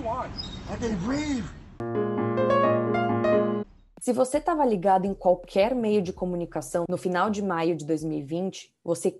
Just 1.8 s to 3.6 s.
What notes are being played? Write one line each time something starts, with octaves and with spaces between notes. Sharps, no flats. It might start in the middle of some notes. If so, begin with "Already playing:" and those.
Already playing: A#2
G#3
A#2
G#3 C5
C#5
A#2 D#5
G#3
F5
A#2
D#5
G#3